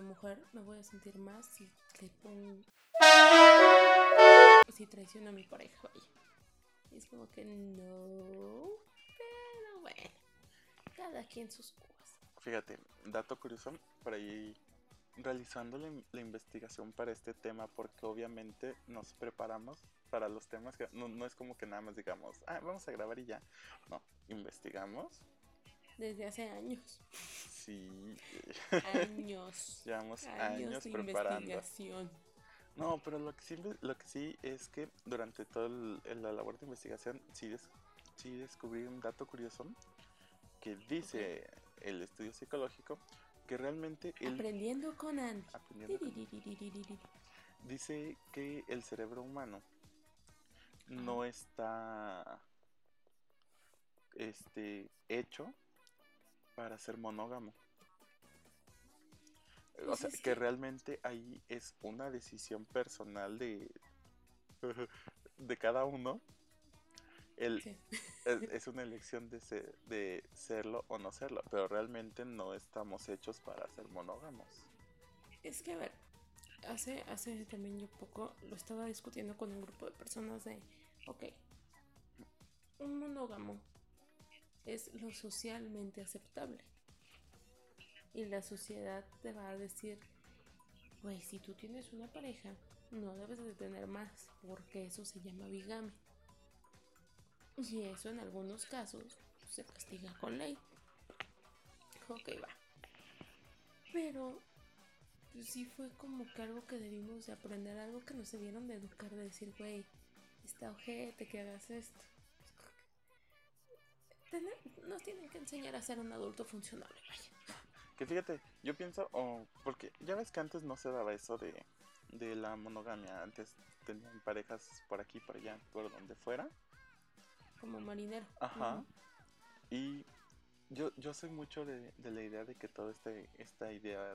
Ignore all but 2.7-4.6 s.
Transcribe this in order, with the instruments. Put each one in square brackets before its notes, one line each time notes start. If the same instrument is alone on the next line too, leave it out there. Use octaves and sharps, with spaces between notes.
[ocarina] E5
[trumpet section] D#4 [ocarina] F#5
[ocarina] E5
[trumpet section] E4
[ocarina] D#5
[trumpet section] F#4 [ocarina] C#5
[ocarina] E5
[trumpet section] F#4 A4 [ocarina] D#5
[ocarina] B4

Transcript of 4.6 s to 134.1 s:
si traiciono a mi pareja, vaya. Y es como que no. Pero bueno. Cada quien sus cubas. Fíjate, dato curioso, por ahí realizando la, in- la investigación para este tema, porque obviamente nos preparamos para los temas que no, no es como que nada más digamos, ah, vamos a grabar y ya. No, investigamos. Desde hace años. Sí. Años. Llevamos años, preparando. Investigación. No, pero lo que sí, es que durante toda la labor de investigación sí, des, sí descubrí un dato curioso que dice el estudio psicológico que realmente el, aprendiendo con Andy. Aprendiendo dice que el cerebro humano no está este hecho para ser monógamo. O sea, que realmente ahí es una decisión personal de de cada uno. El, es, es una elección de, ser- de serlo o no serlo, pero realmente no estamos hechos para ser monógamos. Es que, a ver, hace, hace también yo poco lo estaba discutiendo con un grupo de personas de, ok, un monógamo es lo socialmente aceptable. Y la sociedad te va a decir, güey, si tú tienes una pareja, no debes de tener más, porque eso se llama bigamia. Y eso en algunos casos se castiga con ley. Ok, va. Pero pues sí fue como que algo que debimos de aprender, algo que nos debieron de educar, de decir, güey, está ojete que hagas esto. Tener- nos tienen que enseñar a ser un adulto funcionable, vaya. Que fíjate, yo pienso, oh, porque ya ves que antes no se daba eso de, de la monogamia, antes tenían parejas por aquí, por allá, por donde fuera. Como marinero. Ajá. Y yo, yo soy mucho de, de la idea de que toda este, esta idea